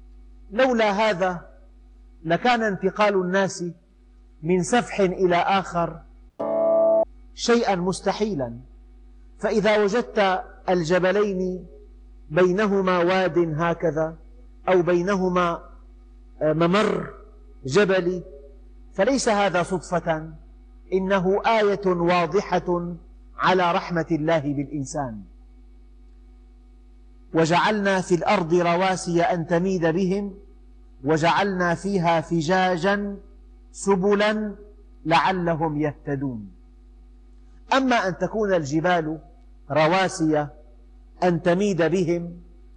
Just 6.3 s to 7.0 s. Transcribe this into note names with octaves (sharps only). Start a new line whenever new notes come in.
A2 E3 A3 D4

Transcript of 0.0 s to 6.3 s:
لولا هذا لكان انتقال الناس من سفح إلى آخر